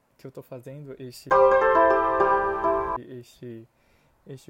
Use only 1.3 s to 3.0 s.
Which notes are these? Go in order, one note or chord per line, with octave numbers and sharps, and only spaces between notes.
G3 G4 C5
C5
A4
E4
G4
G3 G4
E4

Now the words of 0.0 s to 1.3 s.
que eu estou fazendo este